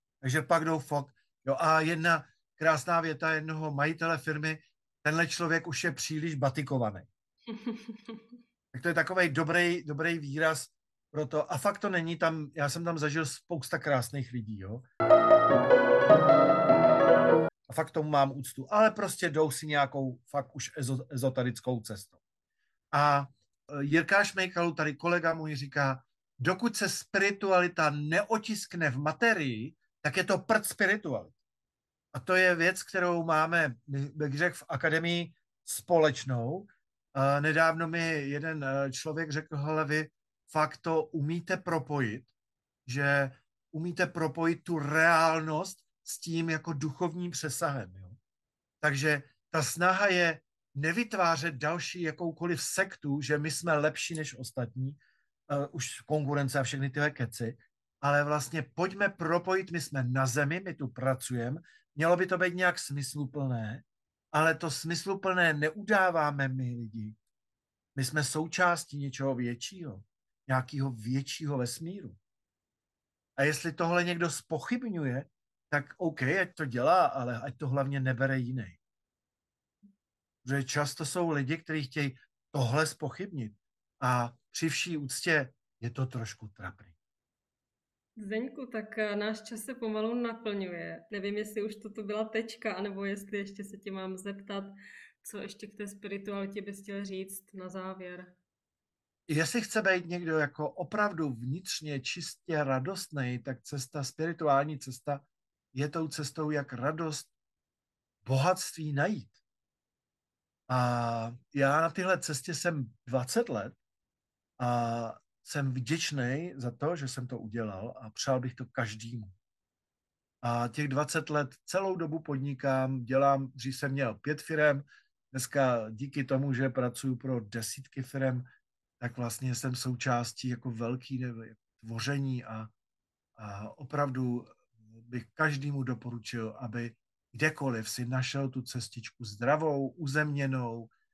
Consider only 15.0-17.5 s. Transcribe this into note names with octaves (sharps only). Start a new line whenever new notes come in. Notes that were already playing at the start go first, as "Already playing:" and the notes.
Already playing: A#1 A#2 E5
D#5
D#5
C#2 B2 C#5
C#5
B4
C#5
C#5
F#1 F#2 D#3 D#5
E5
E5
E2 B2 E5
E5
D#5
C#5
B4
E3 A#4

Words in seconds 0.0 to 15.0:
Takže pak jdou fok. Jo, a jedna krásná věta jednoho majitele firmy, tenhle člověk už je příliš batikovaný. tak to je takový dobrý, dobrý výraz pro to. A fakt to není tam, já jsem tam zažil spousta krásných lidí, jo.